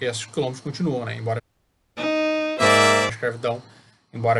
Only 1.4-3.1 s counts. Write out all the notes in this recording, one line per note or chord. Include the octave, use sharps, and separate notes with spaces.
D#4
G#2 A#3 A#4 C5 D5 E5